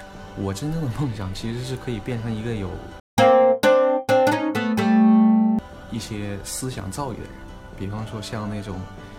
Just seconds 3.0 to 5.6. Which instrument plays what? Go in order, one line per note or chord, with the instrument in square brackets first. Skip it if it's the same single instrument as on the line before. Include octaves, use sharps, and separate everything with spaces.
[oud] A#3 C4
C4 D4
C4 D4
D4
C#4 D#4
A3 B3
G3 A3